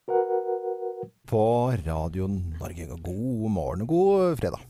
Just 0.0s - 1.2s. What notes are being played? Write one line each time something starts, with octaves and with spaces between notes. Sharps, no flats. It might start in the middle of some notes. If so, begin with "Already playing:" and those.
F#4 A#4 B4 F#5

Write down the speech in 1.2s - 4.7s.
på Radio Norge. God morgen og god fredag.